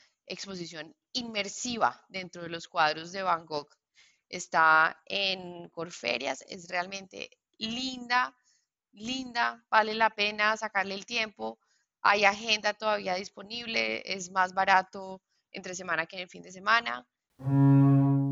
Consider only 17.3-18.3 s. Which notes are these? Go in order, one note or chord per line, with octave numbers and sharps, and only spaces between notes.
C#3